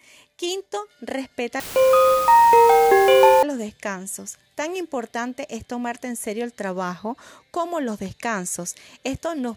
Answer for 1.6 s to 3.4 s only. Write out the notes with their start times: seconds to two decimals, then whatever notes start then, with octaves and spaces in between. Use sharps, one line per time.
1.76 C5
1.93 D#6
2.28 A#5
2.53 A#4
2.69 G5
2.91 G4
3.08 C5
3.23 A5